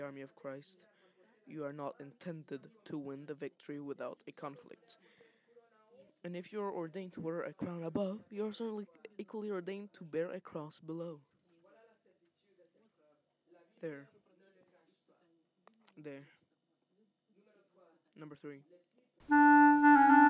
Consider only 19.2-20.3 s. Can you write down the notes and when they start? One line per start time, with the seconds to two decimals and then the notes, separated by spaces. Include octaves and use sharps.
19.31 D4
19.81 D4
19.96 C#4
20.10 D4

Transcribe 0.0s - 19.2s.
army of Christ, you are not intended to win the victory without a conflict. And if you are ordained to wear a crown above, you are certainly equally ordained to bear a cross below. There. there. Number three,